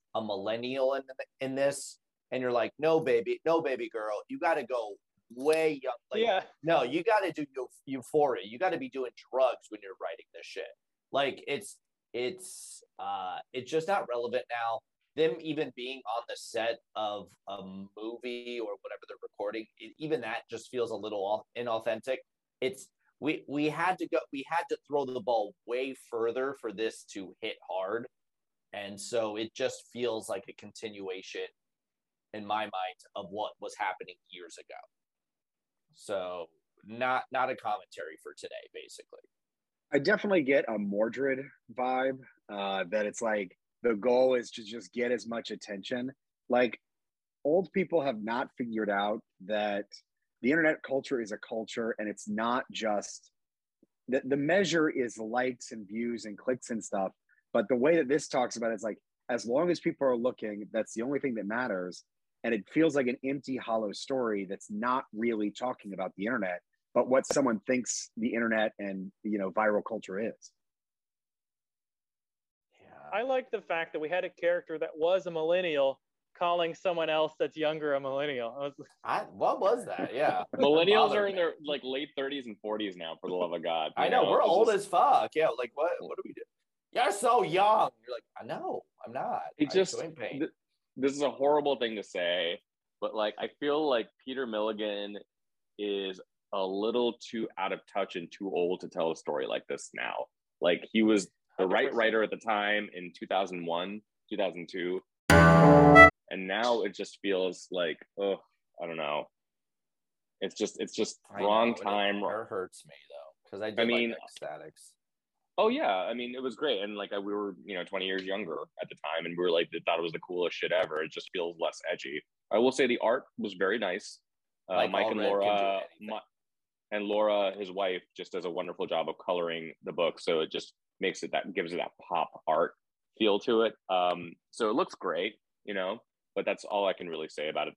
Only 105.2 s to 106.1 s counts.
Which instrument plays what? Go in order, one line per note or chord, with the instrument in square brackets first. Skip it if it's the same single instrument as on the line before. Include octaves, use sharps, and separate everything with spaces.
[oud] E2
[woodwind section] D3
[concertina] E5